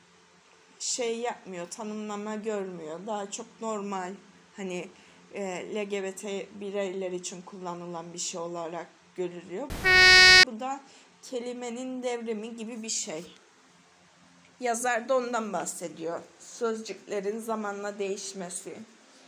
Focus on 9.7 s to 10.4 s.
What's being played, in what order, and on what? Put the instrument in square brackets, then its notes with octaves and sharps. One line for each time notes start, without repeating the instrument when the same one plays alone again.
[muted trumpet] F#4